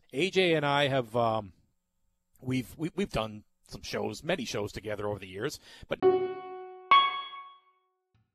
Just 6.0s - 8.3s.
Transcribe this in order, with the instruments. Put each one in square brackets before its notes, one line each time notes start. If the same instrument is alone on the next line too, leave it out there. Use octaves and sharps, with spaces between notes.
[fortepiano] F#4
[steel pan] C#6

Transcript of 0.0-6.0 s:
AJ and I have um, we've we, have we have done some shows, many shows together over the years, but